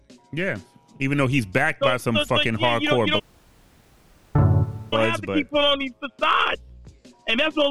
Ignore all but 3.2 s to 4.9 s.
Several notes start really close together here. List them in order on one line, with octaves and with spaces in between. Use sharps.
D3 A2 F#2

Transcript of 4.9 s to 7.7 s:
bloods, have to but keep putting on these facades. And that's all.